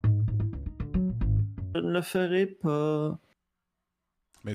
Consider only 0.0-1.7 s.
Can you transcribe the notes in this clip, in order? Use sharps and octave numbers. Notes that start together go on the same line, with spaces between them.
G#2
G#2
E4
C#2
D#4
D3
F#3
A#2
G#1
C#4
F#2